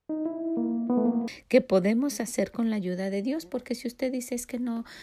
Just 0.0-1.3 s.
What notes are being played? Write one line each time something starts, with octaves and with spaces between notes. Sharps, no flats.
D#4
E4
A#3
B3
A3
A#3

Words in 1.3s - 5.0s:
que podemos hacer con la ayuda de Dios, porque si usted dice es que no,